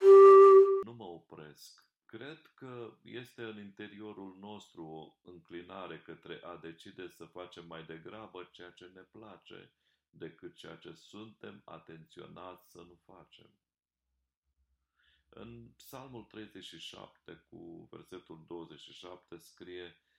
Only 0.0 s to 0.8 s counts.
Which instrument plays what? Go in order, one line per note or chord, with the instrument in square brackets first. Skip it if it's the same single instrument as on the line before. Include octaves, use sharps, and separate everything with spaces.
[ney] G4